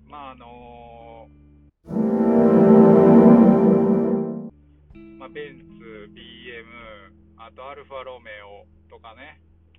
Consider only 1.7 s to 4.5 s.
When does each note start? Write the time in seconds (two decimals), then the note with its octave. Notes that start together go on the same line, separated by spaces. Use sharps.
1.88 E3 G3 A3 A#3 C4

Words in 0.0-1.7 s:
まああの